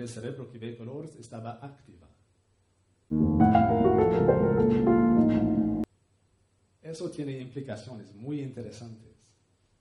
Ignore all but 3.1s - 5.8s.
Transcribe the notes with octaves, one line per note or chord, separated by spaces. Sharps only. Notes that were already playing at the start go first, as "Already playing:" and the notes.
Already playing: D#2 D#3
F1
A2 F#5
A1 F5
A#4
A1
F#4
F3 A4
A#4
C#2
C5
C#2 A#4
A#1 A4
A#1
F4
A#1
A1 D#4
A1
A2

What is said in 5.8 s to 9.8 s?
Eso tiene implicaciones muy interesantes.